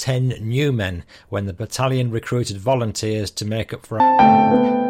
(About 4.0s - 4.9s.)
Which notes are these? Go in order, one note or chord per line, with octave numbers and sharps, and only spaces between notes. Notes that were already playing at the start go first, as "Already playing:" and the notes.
Already playing: C4 A5
A3 G5
B3